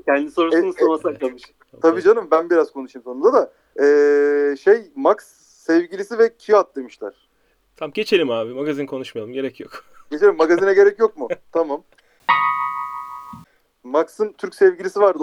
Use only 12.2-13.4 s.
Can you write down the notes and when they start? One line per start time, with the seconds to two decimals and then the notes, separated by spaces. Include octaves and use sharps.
12.29 A#5 B5 C#6 D#6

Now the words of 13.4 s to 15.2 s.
Max'ın Türk sevgilisi vardı.